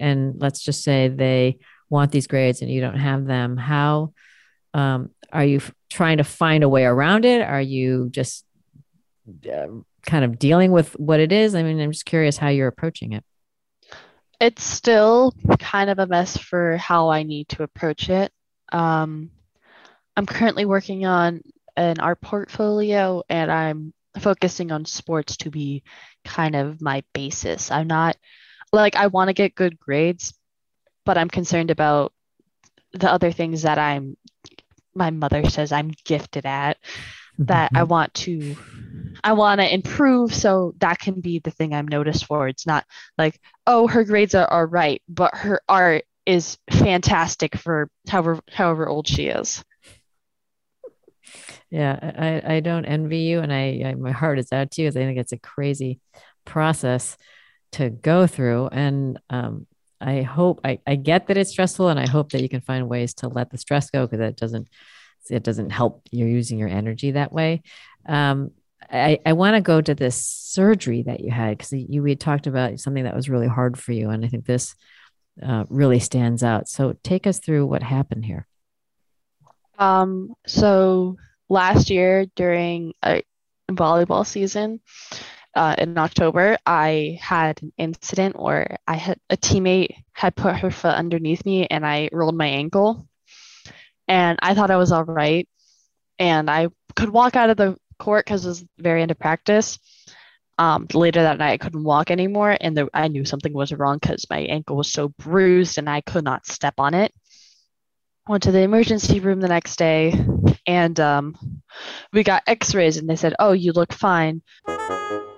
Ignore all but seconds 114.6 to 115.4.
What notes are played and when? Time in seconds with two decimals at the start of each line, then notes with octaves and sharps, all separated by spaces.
114.67 E2 G#4
114.78 A4
114.88 F#2 G#4
115.09 G#2